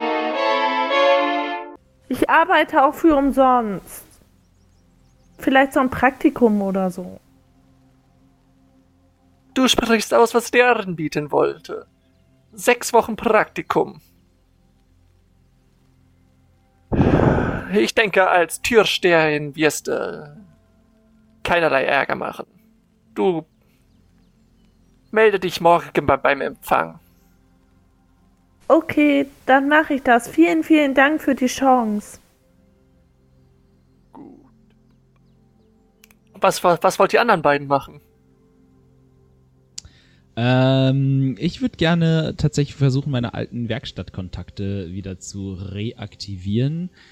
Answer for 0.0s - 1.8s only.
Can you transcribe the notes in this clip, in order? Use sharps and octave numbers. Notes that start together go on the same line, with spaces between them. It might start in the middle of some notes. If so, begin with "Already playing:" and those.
Already playing: A#3 D#4 F#4 A4
C4 E4 A4 C#5
D4 F4 A4 C#5